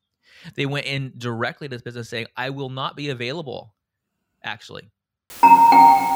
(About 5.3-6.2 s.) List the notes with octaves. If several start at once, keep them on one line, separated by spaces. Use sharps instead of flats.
A#5
G5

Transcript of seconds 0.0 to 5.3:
They went in directly to this business saying, I will not be available actually